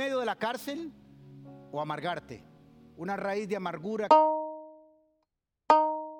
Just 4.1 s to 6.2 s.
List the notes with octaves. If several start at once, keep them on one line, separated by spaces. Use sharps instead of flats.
D#4
D#4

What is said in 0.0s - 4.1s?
medio de la cárcel o amargarte. Una raíz de amargura